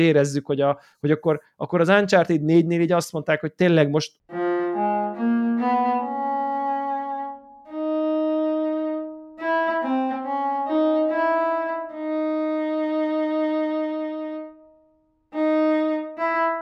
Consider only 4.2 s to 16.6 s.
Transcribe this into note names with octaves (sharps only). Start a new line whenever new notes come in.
F3
G#3
A#3
B3
C#4
D#4
E4
C4
C#4
D#4
E4
D#4
D#4
E4